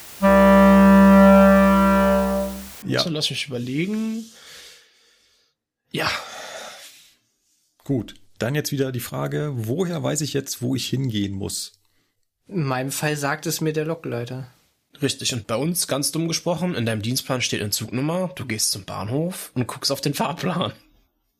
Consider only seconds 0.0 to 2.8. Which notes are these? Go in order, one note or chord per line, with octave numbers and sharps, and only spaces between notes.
C2 G3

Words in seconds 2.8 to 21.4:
Ja. Also lass mich überlegen. Ja. Gut. Dann jetzt wieder die Frage, woher weiß ich jetzt, wo ich hingehen muss? In meinem Fall sagt es mir der Lokleiter. Richtig, und bei uns, ganz dumm gesprochen, in deinem Dienstplan steht eine Zugnummer, du gehst zum Bahnhof und guckst auf den Fahrplan.